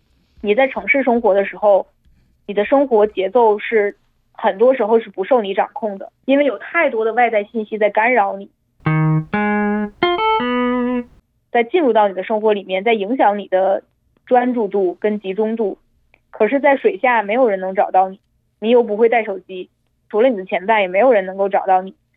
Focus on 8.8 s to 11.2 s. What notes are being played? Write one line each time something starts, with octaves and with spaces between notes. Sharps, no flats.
D#3
G#3
F4
A4
B3